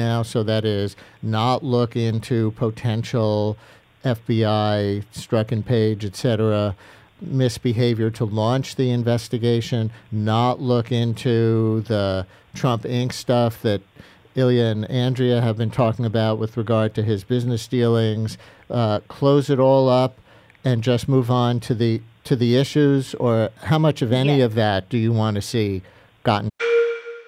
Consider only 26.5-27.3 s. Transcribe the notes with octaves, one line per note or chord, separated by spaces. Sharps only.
A#4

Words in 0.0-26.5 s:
now so that is not look into potential FBI, Strzok and Page, etc., misbehavior to launch the investigation, not look into the Trump Inc. stuff that Ilya and Andrea have been talking about with regard to his business dealings. Uh, close it all up and just move on to the to the issues, or how much of any yes. of that do you want to see gotten